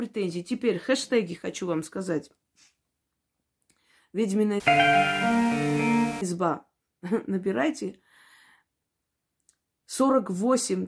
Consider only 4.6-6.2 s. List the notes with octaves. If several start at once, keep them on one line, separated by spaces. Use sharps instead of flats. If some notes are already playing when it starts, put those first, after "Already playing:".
D3 F5
G5
G3 F5
A#3
D3
A#3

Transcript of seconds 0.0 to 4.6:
претензий. Теперь хэштеги хочу вам сказать. Ведьмина